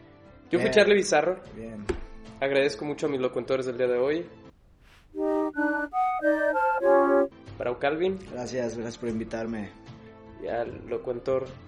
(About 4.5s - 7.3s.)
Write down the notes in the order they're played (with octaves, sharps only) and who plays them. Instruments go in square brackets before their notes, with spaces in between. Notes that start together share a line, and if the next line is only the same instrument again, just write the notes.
[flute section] D#4 G4
D4 D#4 F#6
F#5 D#6
D#4 D5 D#5 G6
C5 A5 F6
C#4 F4 G4 C#5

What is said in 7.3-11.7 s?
Brau Calvin Gracias, gracias por invitarme. y al locutor